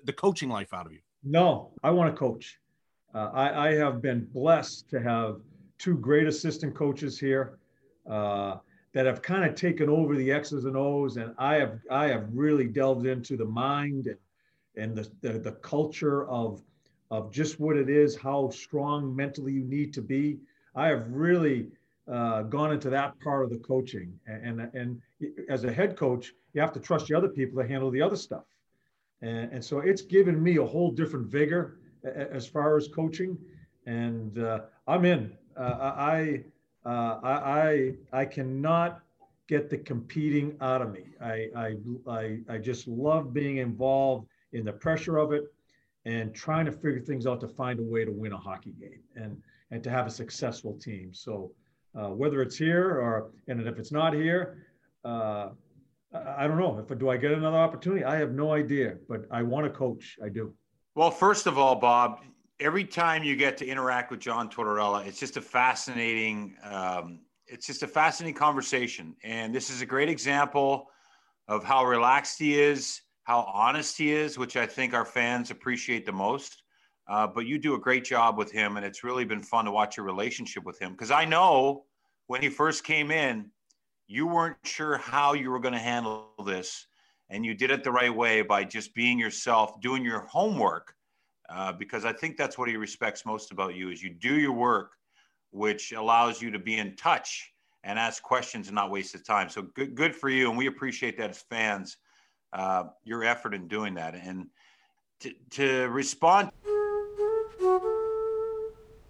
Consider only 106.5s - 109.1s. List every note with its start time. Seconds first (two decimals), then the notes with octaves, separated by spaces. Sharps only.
106.66 G#4
107.17 G#4
107.28 A4
107.60 F#4
107.83 A4